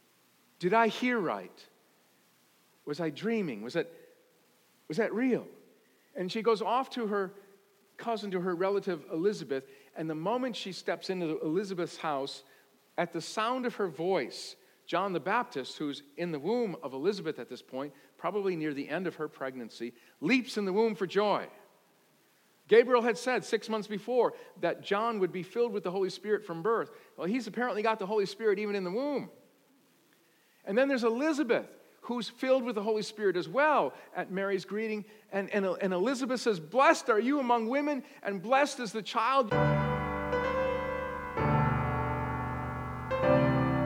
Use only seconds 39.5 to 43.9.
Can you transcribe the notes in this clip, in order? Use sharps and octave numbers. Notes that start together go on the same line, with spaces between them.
D2 D3 G3 B4
B4
C5
E1 D2 D3 A4
C5
D2 C3 E3 G3 D5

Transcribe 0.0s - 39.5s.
Did I hear right? Was I dreaming? Was that, was that real? And she goes off to her cousin, to her relative Elizabeth, and the moment she steps into Elizabeth's house, at the sound of her voice, John the Baptist, who's in the womb of Elizabeth at this point, probably near the end of her pregnancy, leaps in the womb for joy. Gabriel had said six months before that John would be filled with the Holy Spirit from birth. Well, he's apparently got the Holy Spirit even in the womb. And then there's Elizabeth, who's filled with the Holy Spirit as well at Mary's greeting. And, and, and Elizabeth says, Blessed are you among women, and blessed is the child